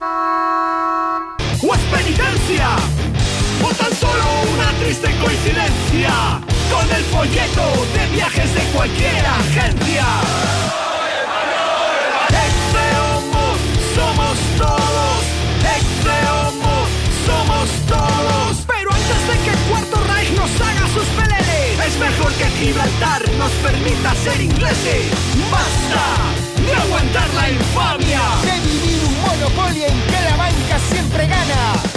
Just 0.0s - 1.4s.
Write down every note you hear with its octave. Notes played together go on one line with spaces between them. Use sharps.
E4 F#4